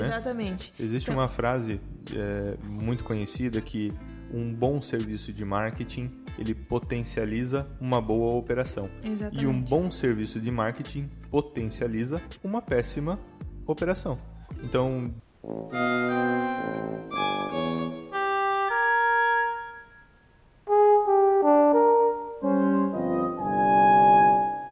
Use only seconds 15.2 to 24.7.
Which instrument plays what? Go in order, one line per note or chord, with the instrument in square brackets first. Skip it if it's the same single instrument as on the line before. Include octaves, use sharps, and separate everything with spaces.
[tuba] A1
[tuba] B2 [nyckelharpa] D#5 F5
[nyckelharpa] C4 G5
[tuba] A1
[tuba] G1 [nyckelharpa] G#5 D6
[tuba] E2 [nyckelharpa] C#5
[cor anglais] G4
[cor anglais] A#4 [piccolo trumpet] G#6
[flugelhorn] G#4
G4
D4
A#4
[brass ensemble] G3 C#4 C5
G1 F3 C4 F4 B4 D#5
G1 C2 G2 G3 D4 G#5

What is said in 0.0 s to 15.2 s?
Exatamente. Existe então... uma frase é, muito conhecida que um bom serviço de marketing ele potencializa uma boa operação. Exatamente. E um bom serviço de marketing potencializa uma péssima operação. Então